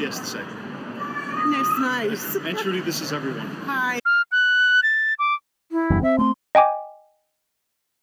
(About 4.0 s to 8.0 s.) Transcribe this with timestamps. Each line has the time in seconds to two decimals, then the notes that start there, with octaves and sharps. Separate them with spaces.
4.05 F6
4.32 F#6
4.83 A6
5.19 D6
5.72 E4
5.90 F#1 E2 G2
6.03 C4 E5
6.19 A3 C4 C6
6.55 D#5 G5 G#5 D6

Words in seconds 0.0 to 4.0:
has to say. That's nice. Aunt Trudy, this is everyone. Hi,